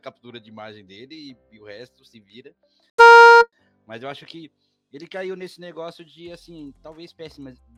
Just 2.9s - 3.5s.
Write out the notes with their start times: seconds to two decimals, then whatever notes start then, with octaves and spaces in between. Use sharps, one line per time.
2.99 A#4